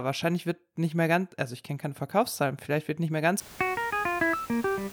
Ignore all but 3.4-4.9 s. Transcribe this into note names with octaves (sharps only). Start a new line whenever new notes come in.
F#4
A#4
G#4
F4
E4
E6
A#3
G4
G3